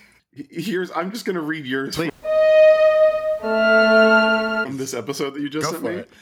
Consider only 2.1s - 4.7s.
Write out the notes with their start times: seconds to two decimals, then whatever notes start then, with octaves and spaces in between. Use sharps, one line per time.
2.26 D#5
3.44 A3 F6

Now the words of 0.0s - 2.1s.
here's i'm just going to read yours Please.